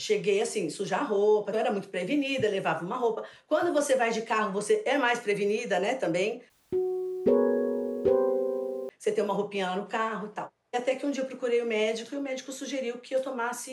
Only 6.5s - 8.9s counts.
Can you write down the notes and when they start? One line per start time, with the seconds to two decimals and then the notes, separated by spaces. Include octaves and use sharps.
6.73 F#4
7.26 B3 G#4 A#4 B4 C#5
8.05 G4 B4 C5